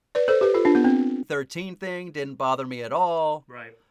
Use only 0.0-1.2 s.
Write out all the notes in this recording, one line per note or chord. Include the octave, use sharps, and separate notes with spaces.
B4 D5
A4 C5
G4 B4
F4 A4
D4 F4
B3
C4